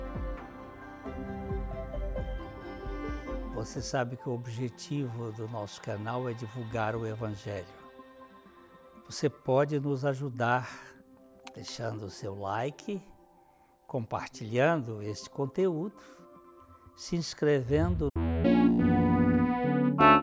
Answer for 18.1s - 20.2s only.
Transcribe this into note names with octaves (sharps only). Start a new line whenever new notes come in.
E2
A#1 A#3 C#4 D4 F4
F#2 E3 B3
D3 F#3 C#4
D2 A3 C#4 F5